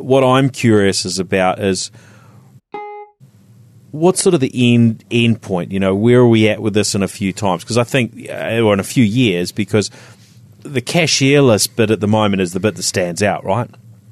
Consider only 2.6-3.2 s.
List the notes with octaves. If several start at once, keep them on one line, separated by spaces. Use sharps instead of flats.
G#4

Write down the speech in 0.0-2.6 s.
What I'm curious is about is